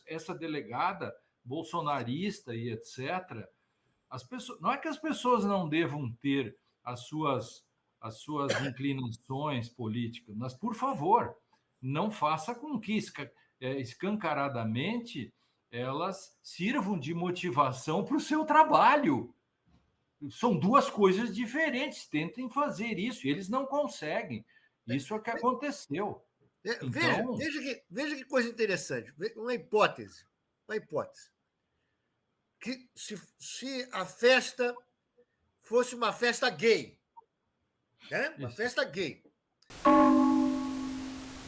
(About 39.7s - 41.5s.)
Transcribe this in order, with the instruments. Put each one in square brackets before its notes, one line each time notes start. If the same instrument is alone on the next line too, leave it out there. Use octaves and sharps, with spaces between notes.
[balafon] C4 D#4 D5 C#6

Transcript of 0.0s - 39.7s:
Essa delegada bolsonarista e etc. As pessoas, não é que as pessoas não devam ter as suas as suas inclinações políticas, mas por favor, não faça com que é, escancaradamente elas sirvam de motivação para o seu trabalho. São duas coisas diferentes. Tentem fazer isso. Eles não conseguem. Isso é o que aconteceu. É, então... veja, veja, que, veja que coisa interessante. Uma hipótese. Uma hipótese. Que se, se a festa fosse uma festa gay, né? uma festa gay.